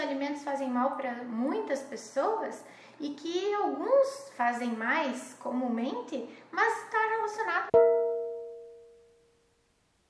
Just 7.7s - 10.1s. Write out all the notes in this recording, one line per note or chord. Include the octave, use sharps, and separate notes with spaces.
A#4 E5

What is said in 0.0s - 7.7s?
alimentos fazem mal para muitas pessoas e que alguns fazem mais comumente, mas está relacionado